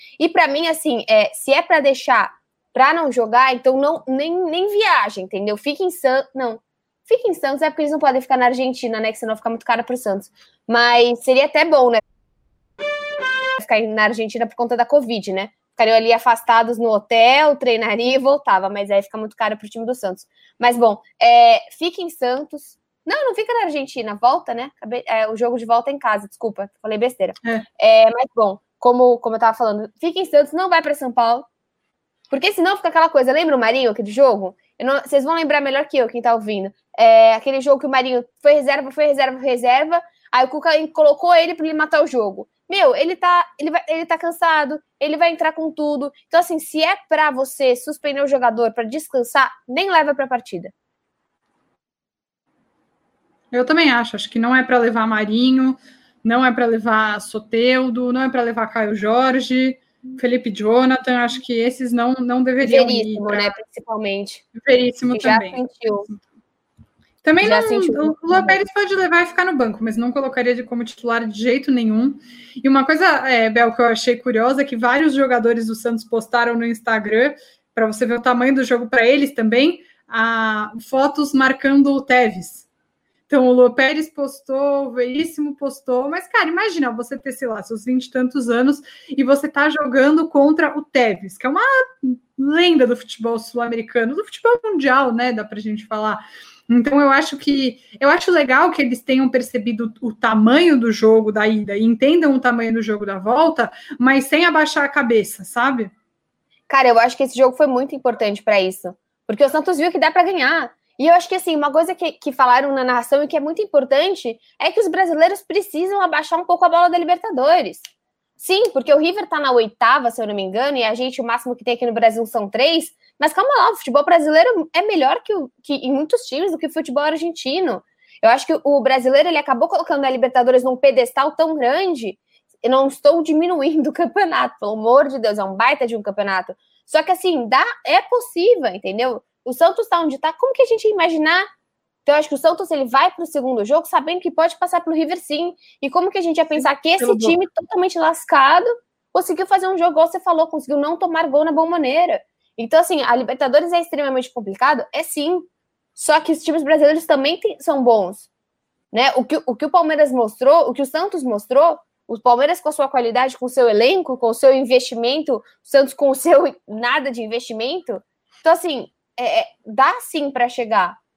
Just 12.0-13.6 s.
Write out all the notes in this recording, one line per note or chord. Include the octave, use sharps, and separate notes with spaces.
D5
C5